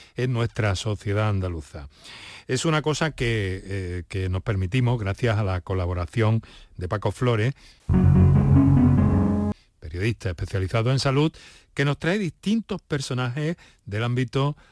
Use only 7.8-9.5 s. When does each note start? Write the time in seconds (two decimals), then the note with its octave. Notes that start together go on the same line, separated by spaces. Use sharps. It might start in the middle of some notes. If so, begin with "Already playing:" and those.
7.89 F#1 F#3
8.04 F#1
8.15 F#3
8.20 F#1
8.35 F#1 G#3
8.51 F#1 C#4
8.66 F#1
8.77 B3
8.82 F#1
8.98 F#1 G#3
9.13 F#2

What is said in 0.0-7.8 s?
en nuestra sociedad andaluza. Es una cosa que, eh, que nos permitimos gracias a la colaboración de Paco Flores,